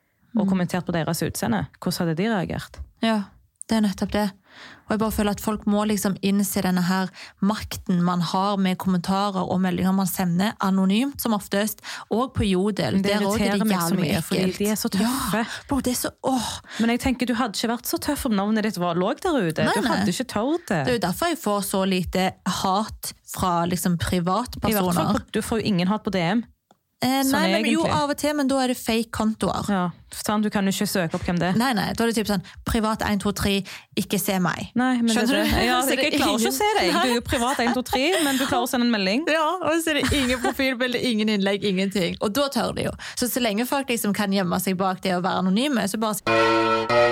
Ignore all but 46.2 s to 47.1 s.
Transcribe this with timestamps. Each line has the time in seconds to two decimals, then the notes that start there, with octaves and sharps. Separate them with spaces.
46.27 A2
46.89 A#2